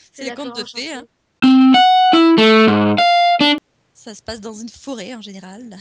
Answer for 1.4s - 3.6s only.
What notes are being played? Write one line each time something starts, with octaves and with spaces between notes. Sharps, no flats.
C4
F#5
E4
A3
G#2
F5
D4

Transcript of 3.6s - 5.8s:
Ça se passe dans une forêt en général.